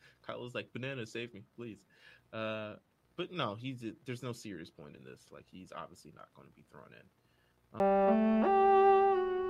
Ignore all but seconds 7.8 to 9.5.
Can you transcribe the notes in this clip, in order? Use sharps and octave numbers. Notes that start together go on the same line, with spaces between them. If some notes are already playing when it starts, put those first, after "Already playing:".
Already playing: G3
A3
G4
F#4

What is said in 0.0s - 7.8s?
Kyle was like, "Banana, save me, please." Uh, but no, he's there's no serious point in this. Like he's obviously not going to be thrown in.